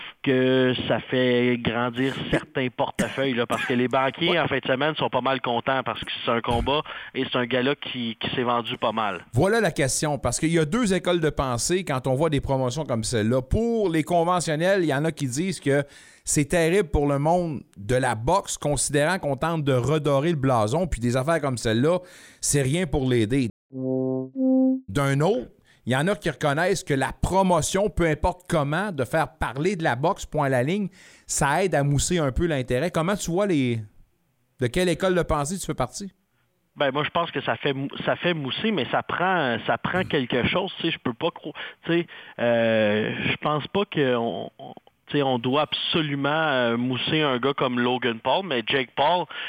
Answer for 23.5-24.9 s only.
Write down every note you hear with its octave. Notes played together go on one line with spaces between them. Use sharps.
C3
C4